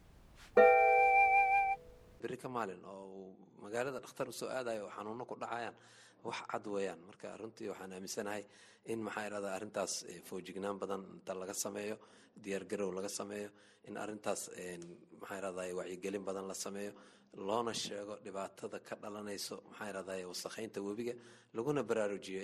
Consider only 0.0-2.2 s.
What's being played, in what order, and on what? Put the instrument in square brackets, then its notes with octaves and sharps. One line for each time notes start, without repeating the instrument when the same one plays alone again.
[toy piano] A4 B4 E5 [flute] G5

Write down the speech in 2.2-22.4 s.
berri ka maalin oo magaalada dhakhtar u soo aadayo oo xanuuno ku dhacayaan wax cad weeyaan. Marka runtii waxaan aaminsanahay in maxaa irahda arrintaas foojignaan badan inta laga sameeyo diyaargarow laga sameeyo in arrintaas maxaa irahda wacyigelin badan la sameeyo loona sheego dhibaatada ka dhalanayso maxaa irahda wasakhaynta webiga laguna baraarujiyo